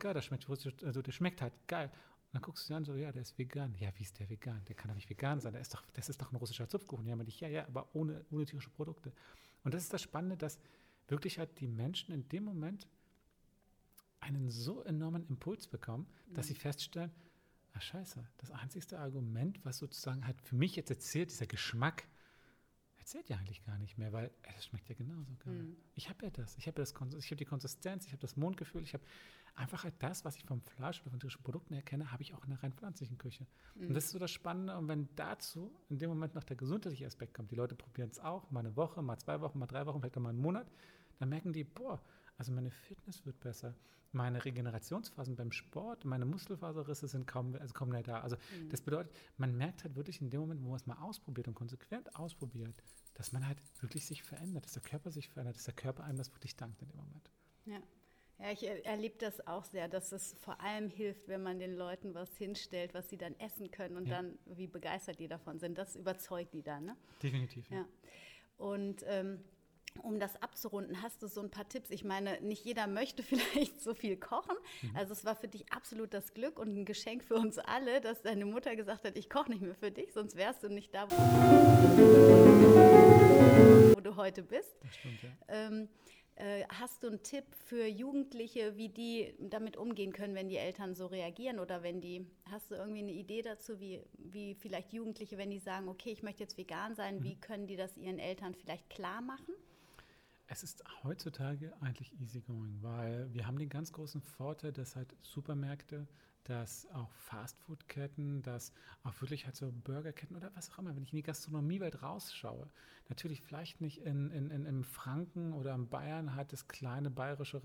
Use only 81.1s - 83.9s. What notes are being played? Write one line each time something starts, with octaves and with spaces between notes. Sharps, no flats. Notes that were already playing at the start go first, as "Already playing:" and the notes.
Already playing: F4
B2
B2
F4
B2 D4
B2
F3
A2 A3
A2 C#4
F3 A3
F3 G#3
A2 A3
A2 F#4
F3 G#4
B2 G#4
G#4
B2
C#4
B2 B3
B2 A3
B2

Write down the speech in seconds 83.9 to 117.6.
wo du heute bist. Das stimmt, ja. Ähm, äh, hast du einen Tipp für Jugendliche, wie die damit umgehen können, wenn die Eltern so reagieren? Oder wenn die, hast du irgendwie eine Idee dazu, wie, wie vielleicht Jugendliche, wenn die sagen, okay, ich möchte jetzt vegan sein, mhm. wie können die das ihren Eltern vielleicht klar machen? Es ist heutzutage eigentlich easygoing, weil wir haben den ganz großen Vorteil, dass halt Supermärkte, dass auch Fastfood-Ketten, dass auch wirklich halt so Burgerketten oder was auch immer, wenn ich in die Gastronomiewelt rausschaue, natürlich vielleicht nicht in, in, in, in Franken oder in Bayern hat das kleine bayerische